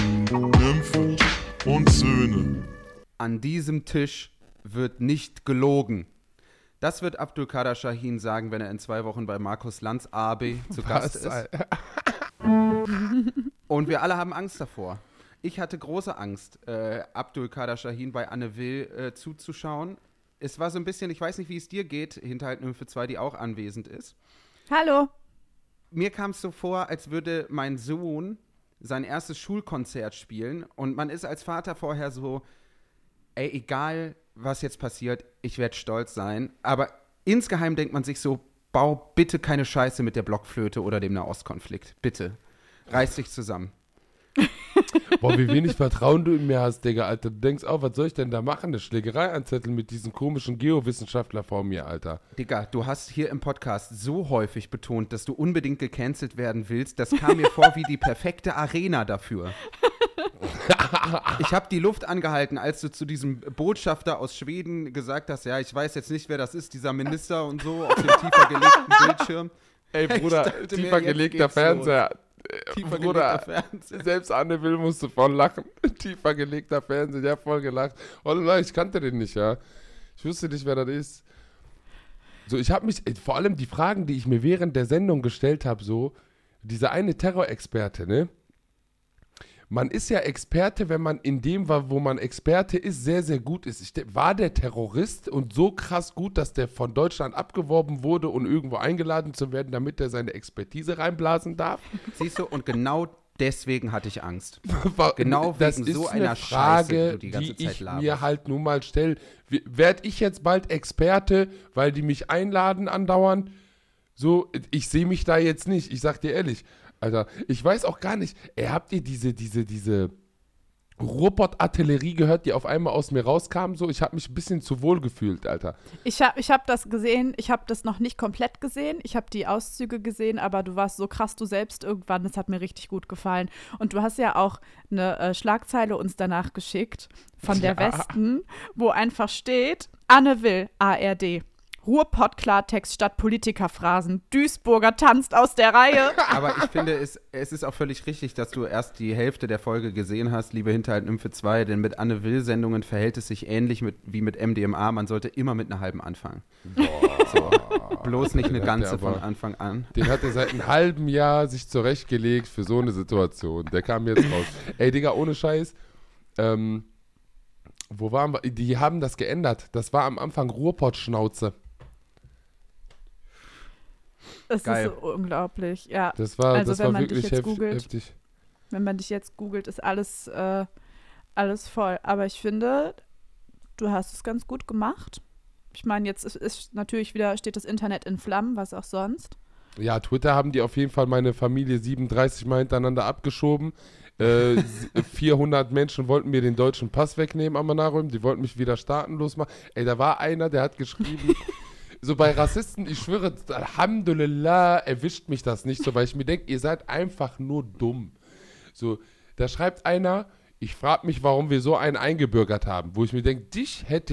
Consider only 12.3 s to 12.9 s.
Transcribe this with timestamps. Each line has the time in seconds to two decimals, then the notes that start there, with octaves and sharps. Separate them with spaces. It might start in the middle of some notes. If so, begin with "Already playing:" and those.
12.44 A3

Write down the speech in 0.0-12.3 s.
Nymphen und Söhne. An diesem Tisch wird nicht gelogen. Das wird Abdul Kader Shahin sagen, wenn er in zwei Wochen bei Markus Lanz AB zu Gast ist.